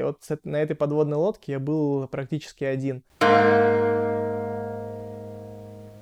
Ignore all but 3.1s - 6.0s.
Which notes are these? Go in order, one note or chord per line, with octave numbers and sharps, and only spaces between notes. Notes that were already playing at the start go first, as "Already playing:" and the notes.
G#2 A#3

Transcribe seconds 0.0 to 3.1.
И вот на этой подводной лодке я был практически один.